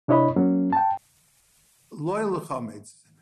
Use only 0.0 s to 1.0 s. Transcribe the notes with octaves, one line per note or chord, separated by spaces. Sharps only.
C3 D4 E4 C#5 D#5 B5
F#3 A#3 C#4
G5 A5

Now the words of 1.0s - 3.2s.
loy l'chametz,